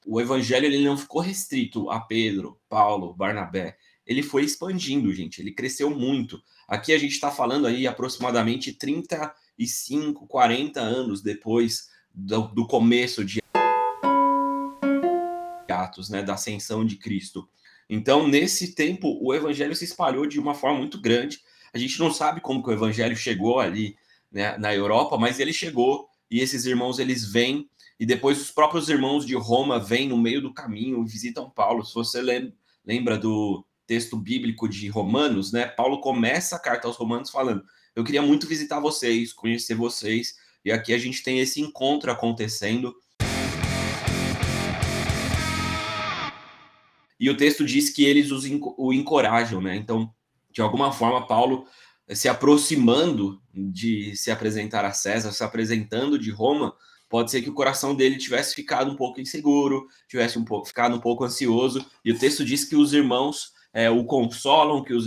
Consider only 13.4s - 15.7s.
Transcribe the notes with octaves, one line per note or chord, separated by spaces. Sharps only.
G#4 B4 A5
C#4 B5
C#4
F4